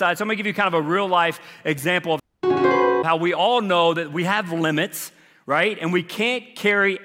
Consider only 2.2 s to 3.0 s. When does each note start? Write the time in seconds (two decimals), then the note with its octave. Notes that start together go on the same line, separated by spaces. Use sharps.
2.43 F#4
2.50 C#4
2.57 F#4
2.64 C5
2.71 B4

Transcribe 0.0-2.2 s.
side. So I'm gonna give you kind of a real life example of